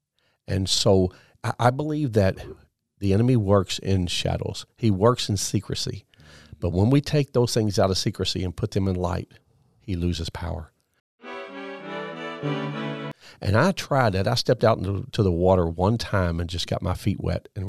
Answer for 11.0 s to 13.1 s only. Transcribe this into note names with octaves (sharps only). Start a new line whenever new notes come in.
B3 E4 G4 C#5
G3 C#4 G4 C#5
E3 G3 D4 A4 D5
B3 E4 A4 D5
D3 A3 C#4 G4 B4 D5
A3 C#4 E4 B4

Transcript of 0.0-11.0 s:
And so I, I believe that the enemy works in shadows. He works in secrecy. But when we take those things out of secrecy and put them in light, he loses power.